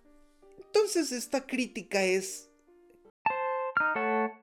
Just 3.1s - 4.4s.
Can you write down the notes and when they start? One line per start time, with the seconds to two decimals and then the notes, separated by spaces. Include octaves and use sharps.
3.26 C5 A5
3.77 D#4 F6
3.95 A3 A4 C#5 F#5 A5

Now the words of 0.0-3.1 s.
Entonces esta crítica es